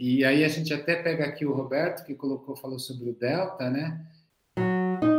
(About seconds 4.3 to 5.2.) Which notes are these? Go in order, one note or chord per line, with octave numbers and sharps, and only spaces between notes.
F#3
D#4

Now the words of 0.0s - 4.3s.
E aí a gente até pega aqui o Roberto, que colocou, falou sobre o Delta, né?